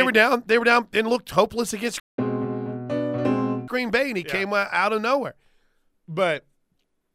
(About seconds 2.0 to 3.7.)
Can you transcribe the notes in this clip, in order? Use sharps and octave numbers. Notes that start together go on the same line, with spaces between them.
B2 G#3 C4
B2
B2
B2 B3 D4
B2 D4
G#3 C4
B2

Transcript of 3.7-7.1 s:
Green Bay, and he Yeah. came out of nowhere. But